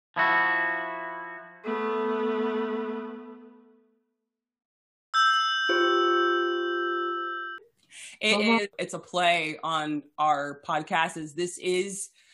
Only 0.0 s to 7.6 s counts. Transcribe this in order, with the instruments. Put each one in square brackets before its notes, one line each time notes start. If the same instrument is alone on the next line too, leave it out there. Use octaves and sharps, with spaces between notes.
[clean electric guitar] F3 E4 F#4
[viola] A3 B3
[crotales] E6 G6
[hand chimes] F4 G4 C5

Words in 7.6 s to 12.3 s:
It Uh-huh. is- it's a play on our podcast. Is this is